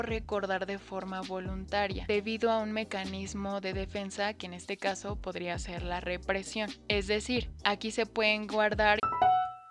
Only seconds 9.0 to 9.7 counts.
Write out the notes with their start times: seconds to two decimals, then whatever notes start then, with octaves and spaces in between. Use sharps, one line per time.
9.03 E6
9.12 B5
9.22 F#5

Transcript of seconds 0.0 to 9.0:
recordar de forma voluntaria debido a un mecanismo de defensa que en este caso podría ser la represión. Es decir, aquí se pueden guardar